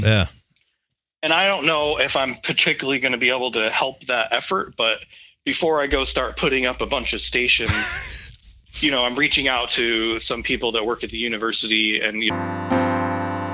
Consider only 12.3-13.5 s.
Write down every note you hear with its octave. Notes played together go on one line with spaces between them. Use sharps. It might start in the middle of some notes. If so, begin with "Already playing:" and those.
Already playing: G2 F3 C4
G2 F3 C4